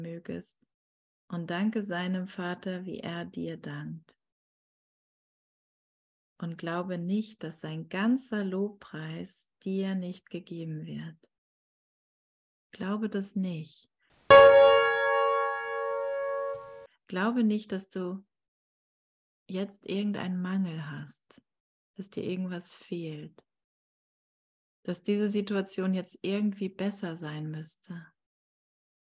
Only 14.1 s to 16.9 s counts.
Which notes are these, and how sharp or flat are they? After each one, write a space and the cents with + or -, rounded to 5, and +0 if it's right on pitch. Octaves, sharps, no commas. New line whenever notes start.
A#4 -25 C#5 +0 G#5 -30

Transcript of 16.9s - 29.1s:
Glaube nicht, dass du jetzt irgendeinen Mangel hast, dass dir irgendwas fehlt, dass diese Situation jetzt irgendwie besser sein müsste,